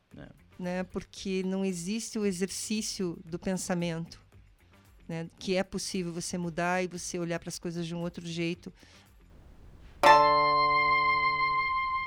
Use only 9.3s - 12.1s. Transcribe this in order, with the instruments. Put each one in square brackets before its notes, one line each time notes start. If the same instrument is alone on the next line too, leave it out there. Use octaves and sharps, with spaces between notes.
[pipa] D3 A5 [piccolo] C6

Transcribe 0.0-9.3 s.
É. Né? Porque não existe o exercício do pensamento né? Que é possível você mudar e você olhar para as coisas de um outro jeito,